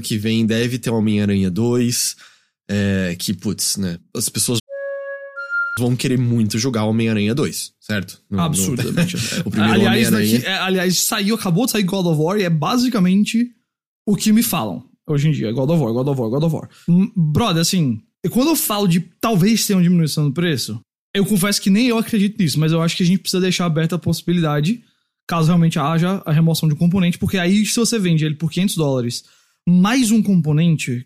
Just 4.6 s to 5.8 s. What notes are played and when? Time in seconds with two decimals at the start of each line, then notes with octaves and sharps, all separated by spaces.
4.69 C#5
5.37 F6